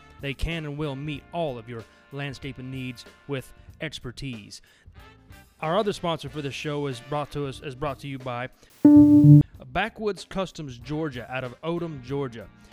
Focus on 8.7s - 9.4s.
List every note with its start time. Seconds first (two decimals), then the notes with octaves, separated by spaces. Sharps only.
8.85 D4
9.24 D3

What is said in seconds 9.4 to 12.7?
Backwoods Customs Georgia out of Odum, Georgia.